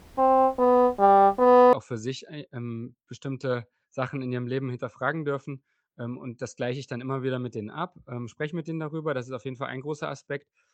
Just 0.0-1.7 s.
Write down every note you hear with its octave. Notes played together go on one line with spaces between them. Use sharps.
C4
B3
G3
B3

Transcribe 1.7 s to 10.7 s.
auch für sich äh, ähm, bestimmte Sachen in ihrem Leben hinterfragen dürfen. Ähm, und das gleiche ich dann immer wieder mit denen ab, ähm, spreche mit denen darüber. Das ist auf jeden Fall ein großer Aspekt.